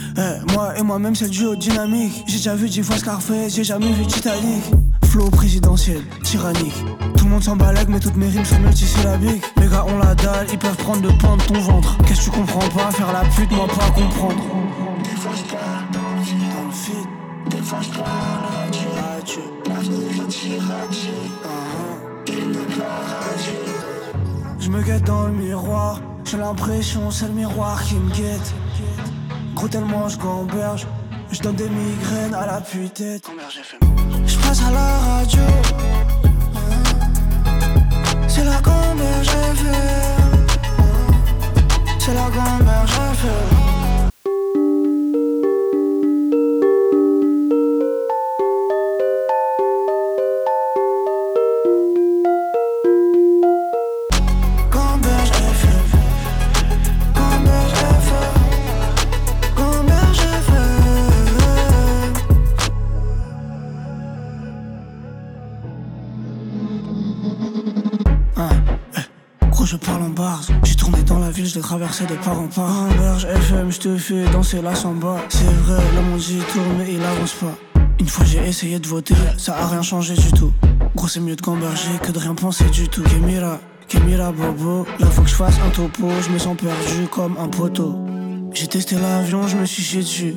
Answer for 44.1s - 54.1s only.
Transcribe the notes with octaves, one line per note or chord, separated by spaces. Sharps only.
G4
D4
D4
A#4
G4
D4
D4
A#4
G4
D4
D4
A#4
C5
A5
G4
D#5
C5
A5
G4
D#5
C5
A5
G4
D#5
A#4
F4
F4
F5
A#4
F4
F4
F5
A#4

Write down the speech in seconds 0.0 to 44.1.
moi et moi-même c'est le duo dynamique. J'ai déjà vu 10 fois Scarface, j'ai jamais vu Titanic. Flow présidentiel, tyrannique. Tout le monde s'en mais toutes mes rimes sont multisyllabiques. Les gars ont la dalle, ils peuvent prendre le pain de ton ventre. Qu'est-ce que tu comprends pas? Faire la pute, moi pas comprendre. Feed. Des fois je me guette dans le miroir. J'ai l'impression c'est le miroir qui me guette. Gros je gamberge. Je donne des migraines à la pute. Je passe à la radio. C'est la gamberge FM. C'est la gamberge FM.